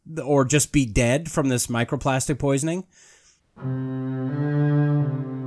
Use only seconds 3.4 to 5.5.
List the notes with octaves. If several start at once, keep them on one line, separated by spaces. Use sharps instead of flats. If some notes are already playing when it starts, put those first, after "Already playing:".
C3
D3
C3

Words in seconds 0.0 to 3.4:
or just be dead from this microplastic poisoning?